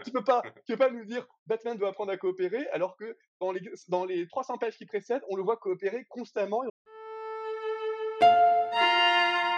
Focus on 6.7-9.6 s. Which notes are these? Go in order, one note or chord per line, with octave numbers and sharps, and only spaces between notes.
A4
F5
F4 A#5